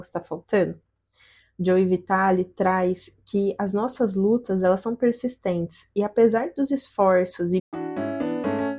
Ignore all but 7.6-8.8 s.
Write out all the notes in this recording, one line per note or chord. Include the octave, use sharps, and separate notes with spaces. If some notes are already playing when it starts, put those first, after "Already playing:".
E3 D4 F#4
G#2 C#4 E4
E3 B3 D4
G#2 A3 C#4
C#4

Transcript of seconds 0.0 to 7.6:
está faltando? Joey Vitale traz que as nossas lutas elas são persistentes e apesar dos esforços e